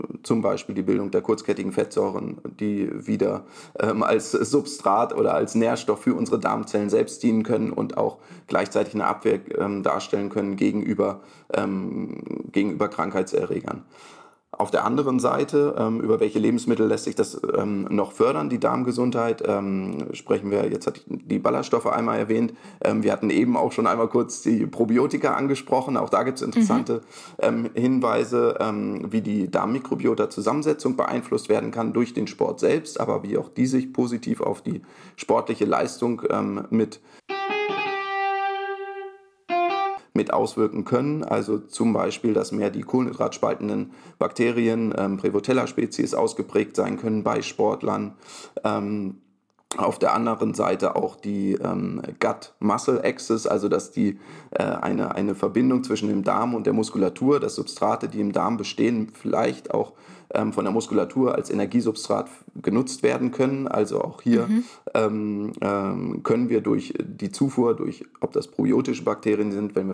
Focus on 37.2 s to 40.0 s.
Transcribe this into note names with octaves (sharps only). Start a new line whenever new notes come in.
G4
G#4
G4
G#4
G4
F4
G4